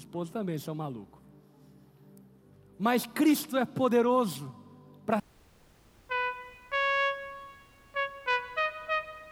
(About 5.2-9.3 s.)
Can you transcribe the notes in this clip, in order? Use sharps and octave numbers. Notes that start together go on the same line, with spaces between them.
B4
C#5
C#5
B4
D#5
D#5